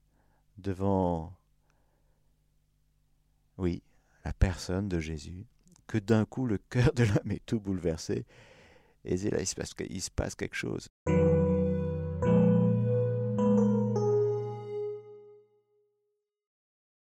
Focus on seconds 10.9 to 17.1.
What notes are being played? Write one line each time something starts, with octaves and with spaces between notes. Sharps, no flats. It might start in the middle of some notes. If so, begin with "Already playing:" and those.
F2 D#3 F#3 B4
A#2 F3 G#3 B4
A#2 G#3 B4
A#4
G#4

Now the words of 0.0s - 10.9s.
devant, oui, la personne de Jésus, que d'un coup le cœur de l'homme est tout bouleversé et là, il se, passe, se passe quelque chose.